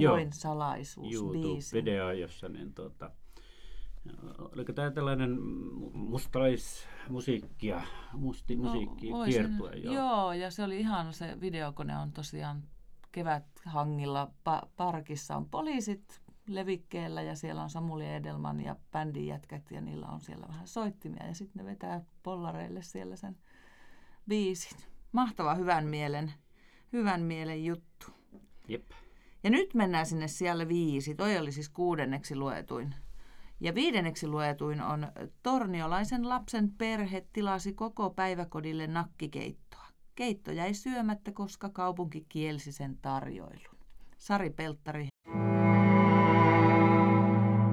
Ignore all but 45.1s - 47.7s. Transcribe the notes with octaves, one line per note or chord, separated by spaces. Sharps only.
A2 E3 G3